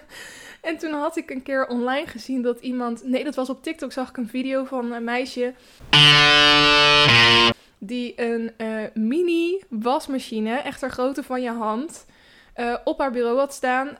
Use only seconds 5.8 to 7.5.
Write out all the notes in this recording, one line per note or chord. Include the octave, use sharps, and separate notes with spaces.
D3
A#2